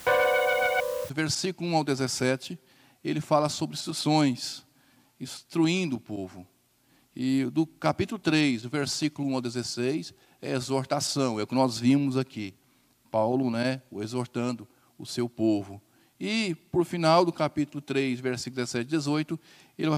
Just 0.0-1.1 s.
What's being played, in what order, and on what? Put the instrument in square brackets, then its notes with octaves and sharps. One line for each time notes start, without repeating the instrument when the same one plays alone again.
[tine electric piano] B4 C5 D5 [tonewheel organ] F#5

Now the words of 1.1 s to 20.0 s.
versículo 1 ao 17, ele fala sobre instruções, instruindo o povo. E do capítulo 3, versículo 1 ao 16, é exortação, é o que nós vimos aqui. Paulo, né, o exortando o seu povo. E, por final do capítulo 3, versículo 17 e 18, ele vai